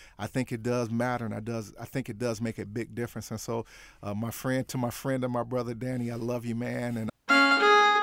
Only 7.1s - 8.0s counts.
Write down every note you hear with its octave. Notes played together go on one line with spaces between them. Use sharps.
C#4 F5
G#4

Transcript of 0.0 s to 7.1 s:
I think it does matter. And I, does, I think it does make a big difference. And so, uh, my friend, to my friend and my brother Danny, I love you, man, and